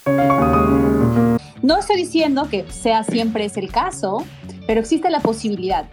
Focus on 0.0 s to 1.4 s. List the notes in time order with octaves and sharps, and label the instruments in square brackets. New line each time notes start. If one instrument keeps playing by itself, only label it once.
[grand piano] C#3 C#5
C#3 F5
C#6
D#2 D#6
G#3 D#6
C#3
G#3
A#2
A#3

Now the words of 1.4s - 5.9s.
no estoy diciendo que sea siempre es el caso, pero existe la posibilidad.